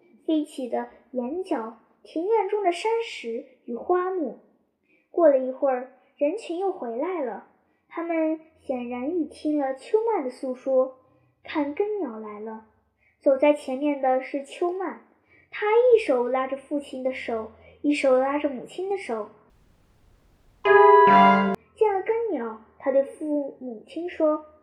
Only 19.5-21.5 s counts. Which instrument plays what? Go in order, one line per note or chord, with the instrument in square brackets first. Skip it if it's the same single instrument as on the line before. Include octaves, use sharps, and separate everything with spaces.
[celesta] G4 E5 G#6 [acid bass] G#4 [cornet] B5
[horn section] D3 C5 F5 [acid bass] G3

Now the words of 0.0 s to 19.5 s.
飞起的眼角，庭院中的山石与花木。过了一会儿，人群又回来了。他们显然已听了秋曼的诉说，看根鸟来了。走在前面的是秋曼，她一手拉着父亲的手，一手拉着母亲的手。